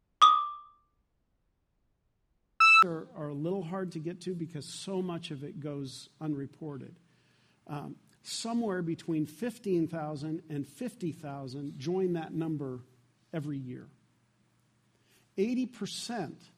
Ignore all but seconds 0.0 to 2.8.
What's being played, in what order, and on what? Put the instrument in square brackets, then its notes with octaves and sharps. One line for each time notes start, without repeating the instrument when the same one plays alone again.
[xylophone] D6 D#6
[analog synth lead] E6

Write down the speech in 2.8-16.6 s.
are, are a little hard to get to because so much of it goes unreported. Um, somewhere between 15,000 and 50,000 join that number every year. 80%